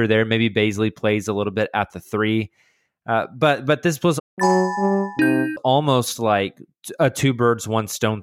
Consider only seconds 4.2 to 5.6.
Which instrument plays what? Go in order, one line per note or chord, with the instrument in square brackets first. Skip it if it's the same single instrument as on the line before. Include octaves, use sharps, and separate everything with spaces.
[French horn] F#3 [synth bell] G#5 B5 A6
[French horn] G3
[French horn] C3 [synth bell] D#4 G6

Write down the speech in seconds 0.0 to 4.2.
or there. Maybe Bazley plays a little bit at the three. Uh, but but this was